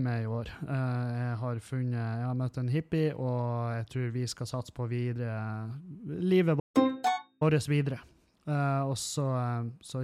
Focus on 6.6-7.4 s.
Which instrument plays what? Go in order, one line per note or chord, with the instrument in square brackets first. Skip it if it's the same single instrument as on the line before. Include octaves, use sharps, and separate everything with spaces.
[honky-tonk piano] C4 [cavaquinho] C5
[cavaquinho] F#5 A5 C#6